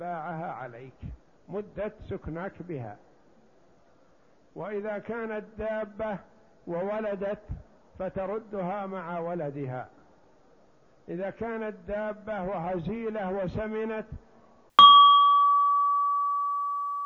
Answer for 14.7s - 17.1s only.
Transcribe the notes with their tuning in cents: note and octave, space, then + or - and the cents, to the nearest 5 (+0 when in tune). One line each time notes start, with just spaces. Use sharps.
D6 -45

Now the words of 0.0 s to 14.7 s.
باعها عليك مدة سكنك بها. وإذا كانت دابة وولدت فتردها مع ولدها. إذا كانت دابة وهزيلة وسمنت